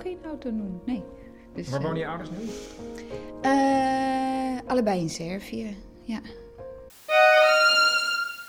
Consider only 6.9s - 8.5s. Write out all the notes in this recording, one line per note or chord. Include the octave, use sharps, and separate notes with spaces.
D#5 F#5
F6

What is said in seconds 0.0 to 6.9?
geen auto nu. Nee. Dus, Waar wonen eh, je ouders nu? eh, allebei in Servië, ja.